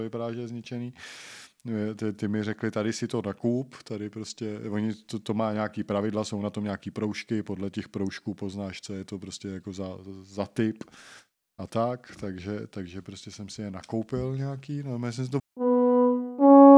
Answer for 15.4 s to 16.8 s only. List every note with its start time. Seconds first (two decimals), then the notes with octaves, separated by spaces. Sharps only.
15.59 B3
16.40 C#4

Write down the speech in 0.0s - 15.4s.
vypadá, že je zničený. Ty, ty mi řekli, tady si to nakup, tady prostě, oni to, to má nějaký pravidla, jsou na tom nějaký proužky, podle těch proužků poznáš, co je to prostě jako za, za typ a tak, takže, takže prostě jsem si je nakoupil nějaký, no já jsem si to